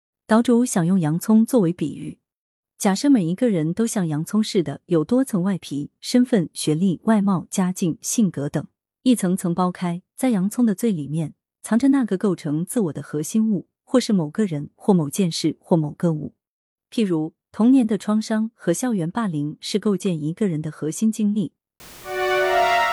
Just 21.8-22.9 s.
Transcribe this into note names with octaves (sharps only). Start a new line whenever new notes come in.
F#4 D5 F#5
E5 F5 A#5